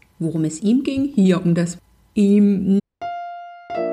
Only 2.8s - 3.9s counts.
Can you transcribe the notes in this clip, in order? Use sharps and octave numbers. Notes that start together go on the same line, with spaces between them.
F5
F5
F3 A#3 D4 E5